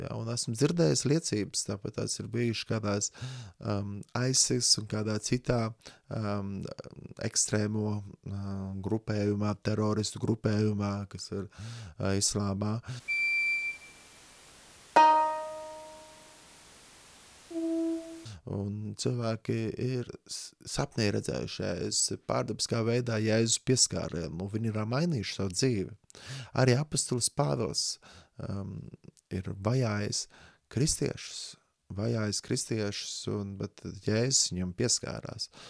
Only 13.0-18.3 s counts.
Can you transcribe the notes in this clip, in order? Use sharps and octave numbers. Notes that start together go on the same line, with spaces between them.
D7
D#4 D#5
E4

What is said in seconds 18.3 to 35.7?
un cilvēki ir sapnī redzējuši Jēzus pārdabiskā veidā Jēzus pieskārienu, un viņi ir mainījuši savu dzīvi. Arī apustulis Pāvils um, ir vajājis kristiešus, vajājis kristiešus, un, bet Jēzus viņam pieskārās.